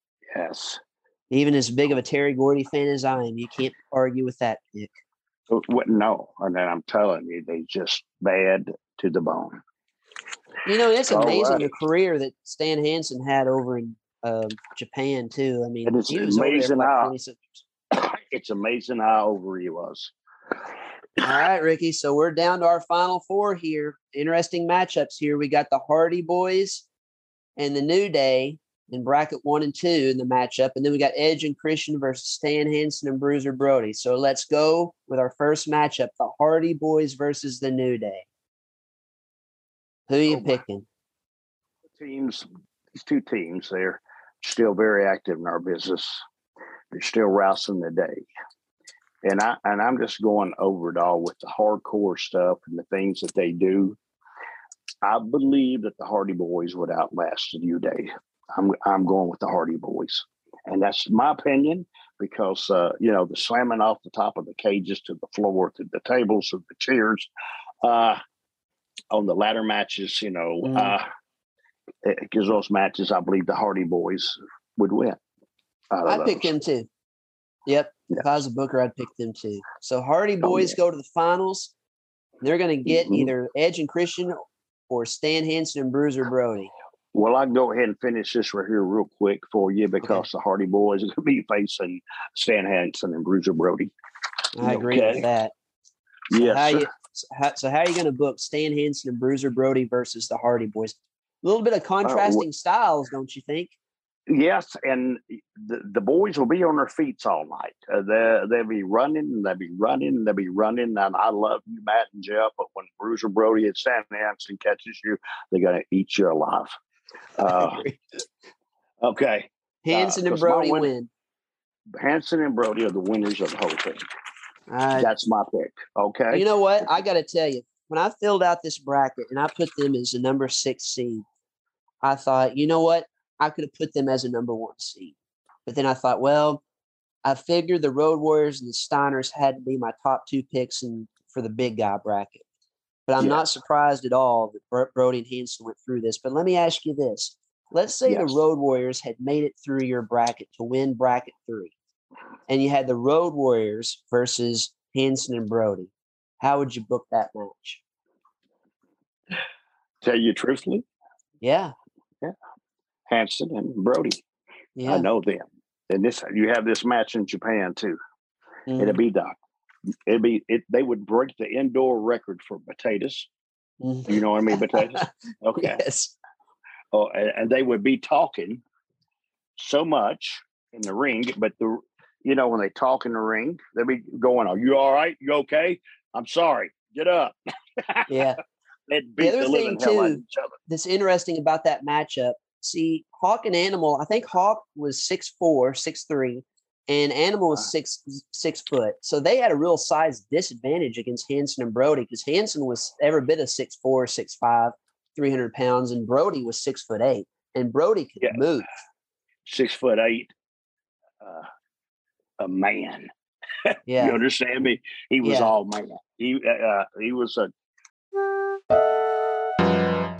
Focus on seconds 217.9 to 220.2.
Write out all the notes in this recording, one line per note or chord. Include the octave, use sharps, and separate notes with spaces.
G4
A4 D#5 E5 F#5
F#2 F3 G3 B4